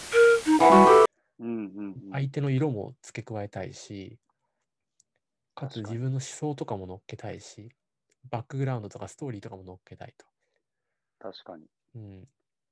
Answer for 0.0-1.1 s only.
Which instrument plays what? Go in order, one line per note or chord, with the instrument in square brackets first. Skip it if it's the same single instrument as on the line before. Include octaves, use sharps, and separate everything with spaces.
[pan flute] A#4
D#4
[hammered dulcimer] E3 B4 [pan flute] F#5
[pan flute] G3 [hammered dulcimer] F#4
[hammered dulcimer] G4 [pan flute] A4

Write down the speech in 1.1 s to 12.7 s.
うんうん、うん。相手の色も付け加えたいし、かつ自分の思想とかも乗っけたいし、バックグラウンドとかストーリーとかも乗っけたいと。確かに。うん。